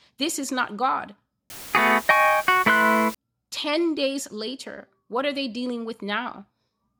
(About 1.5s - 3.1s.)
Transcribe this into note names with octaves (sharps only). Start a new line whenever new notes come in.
A3 B3 F#4 G#4
D#5 G5 G#5 C#6
F#4
A3 E4 B4 C6 F#6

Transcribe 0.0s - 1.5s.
This is not God.